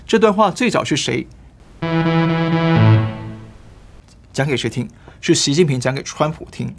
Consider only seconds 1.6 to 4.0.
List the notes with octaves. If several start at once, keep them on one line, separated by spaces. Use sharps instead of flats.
E3
E3
E3
E3
A2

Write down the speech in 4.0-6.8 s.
讲给谁听？是习近平讲给川普听。